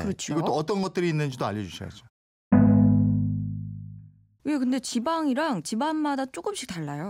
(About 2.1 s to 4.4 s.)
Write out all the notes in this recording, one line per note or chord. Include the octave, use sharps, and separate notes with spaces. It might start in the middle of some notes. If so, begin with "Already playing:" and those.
G#1 G#3 B3